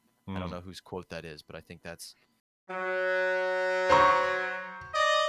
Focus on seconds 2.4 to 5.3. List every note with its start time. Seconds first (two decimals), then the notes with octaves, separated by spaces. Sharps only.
2.69 F#3
3.90 C5 A#5 C#6
4.94 D5 D#5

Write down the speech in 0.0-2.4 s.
Mm. I don't hmm. know whose quote that is, but I think that's